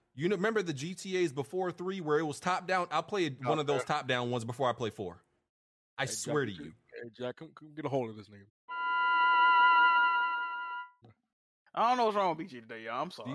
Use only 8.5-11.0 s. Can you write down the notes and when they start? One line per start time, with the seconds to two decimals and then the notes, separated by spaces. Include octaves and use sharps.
8.74 B5 F6